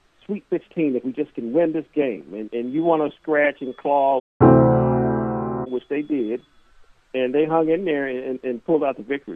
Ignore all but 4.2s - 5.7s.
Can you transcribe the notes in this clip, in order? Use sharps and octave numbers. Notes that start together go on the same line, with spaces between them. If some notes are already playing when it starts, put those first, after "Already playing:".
D2 C3 E3 A3 C4